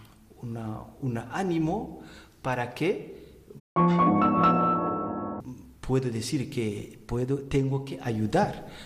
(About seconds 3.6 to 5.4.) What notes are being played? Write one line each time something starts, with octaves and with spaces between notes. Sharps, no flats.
F3 C#6
C#6
G#2
E6
A#1
E6